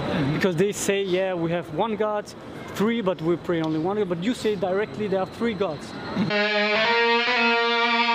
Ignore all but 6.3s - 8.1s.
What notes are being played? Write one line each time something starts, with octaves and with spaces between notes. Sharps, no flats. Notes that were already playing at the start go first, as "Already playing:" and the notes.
Already playing: G#3
A3
A#3
B3
A#3